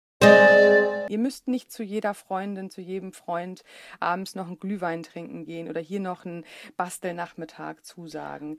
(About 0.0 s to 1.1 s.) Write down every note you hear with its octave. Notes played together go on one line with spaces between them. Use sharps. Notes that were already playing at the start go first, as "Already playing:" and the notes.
G#3 C4 D5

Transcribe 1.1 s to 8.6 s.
Ihr müsst nicht zu jeder Freundin, zu jedem Freund abends noch einen Glühwein trinken gehen oder hier noch einen Bastelnachmittag zusagen.